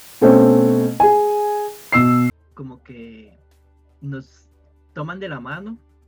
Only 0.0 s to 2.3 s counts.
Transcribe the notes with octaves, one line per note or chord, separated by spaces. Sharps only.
B2 A3 C4 C#4
G#4 G#5
B2 E6 C7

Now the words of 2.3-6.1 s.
como que nos toman de la mano